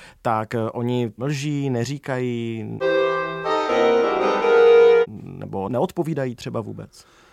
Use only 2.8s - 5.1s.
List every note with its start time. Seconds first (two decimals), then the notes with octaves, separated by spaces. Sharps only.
2.81 E3 G4 C5
3.45 D#4 G4 A4 D#5
3.68 A#2 B3 C4 E4 A#4 D#5
4.02 F3 G#3 D4 E4 F#4 G4
4.19 G3 G#3 C4 D#4 A4 B4
4.42 F3 B3 G#4 A#4